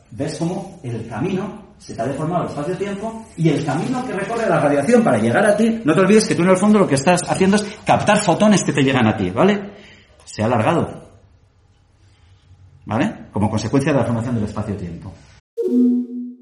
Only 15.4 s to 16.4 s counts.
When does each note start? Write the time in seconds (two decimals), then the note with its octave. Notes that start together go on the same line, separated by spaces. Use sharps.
15.57 A#4
15.64 F#4
15.70 B3